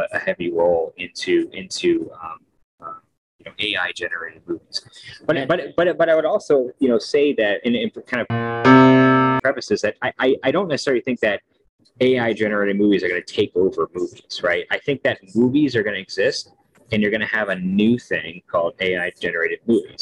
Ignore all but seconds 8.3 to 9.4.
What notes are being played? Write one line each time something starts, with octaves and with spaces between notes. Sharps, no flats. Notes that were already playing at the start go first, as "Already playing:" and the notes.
Already playing: A#2
C3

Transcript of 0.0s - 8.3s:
a heavy role into into um, you know AI generated movies. But but but but I would also you know say that and, and kind of